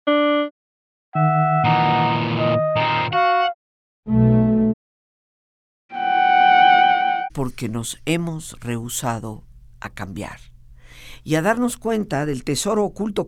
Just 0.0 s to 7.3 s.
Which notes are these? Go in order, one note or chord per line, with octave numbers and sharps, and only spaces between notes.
D4
D#3 E5 F#5
A#2 E3 D#4
D#5
A#2 C4 D#4
F#4 F5 F#5
B1 A3
F#5 G5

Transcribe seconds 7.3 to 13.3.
porque nos hemos rehusado a cambiar y a darnos cuenta del tesoro oculto